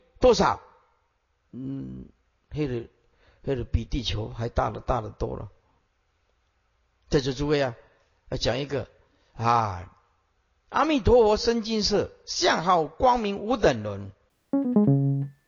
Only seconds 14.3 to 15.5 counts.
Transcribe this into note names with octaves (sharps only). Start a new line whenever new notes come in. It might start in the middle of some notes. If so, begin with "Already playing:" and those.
C#4
B3
G#3
C#3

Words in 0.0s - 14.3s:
多少？嗯，黑的黑的比地球还大了，大的多了。在这诸位啊，要讲一个啊。阿弥陀佛身金色，相好光明无等伦，